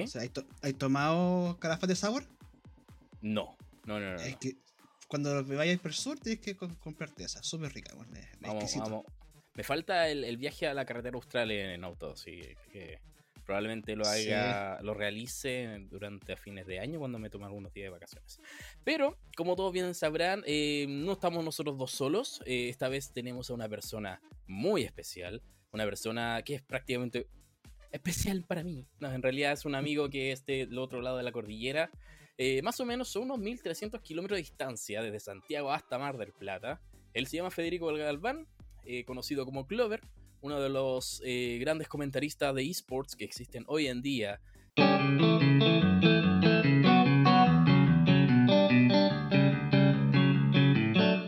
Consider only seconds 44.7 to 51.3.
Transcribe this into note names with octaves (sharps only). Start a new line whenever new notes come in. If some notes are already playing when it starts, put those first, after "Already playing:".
D3 G3 C#4 G4
C#3
E3 A3
C#3
A3
E3
F#2
E3 A3
F#2
E3 A3
C#3
F#3 B3 F#4
C#3
F#3 B3 F#4
E2
C#3 F#3
E2
C#3 F#3
B2
G3 D4
B2
G3 D4
D2
C#3 G3
D2
C#3 G3
C#2
C#3 F#3
C#2
C#3 F#3
A2
F#3 A3 D4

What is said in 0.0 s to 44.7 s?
O sea, ¿hay, to- hay tomado calafate sour? No. No, no, no. Es que cuando me vayas por el sur tienes que co- comprarte esa. Súper rica, bueno, es- Vamos, vamos. Me falta el, el viaje a la carretera austral en, en auto, sí. Que probablemente lo haga, lo realice durante a fines de año cuando me tome algunos días de vacaciones. Pero, como todos bien sabrán, eh, no estamos nosotros dos solos. Eh, esta vez tenemos a una persona muy especial. Una persona que es prácticamente especial para mí. En realidad es un amigo que es del otro lado de la cordillera. Eh, más o menos son unos 1300 kilómetros de distancia desde Santiago hasta Mar del Plata. Él se llama Federico Galván, eh, conocido como Clover, uno de los eh, grandes comentaristas de esports que existen hoy en día,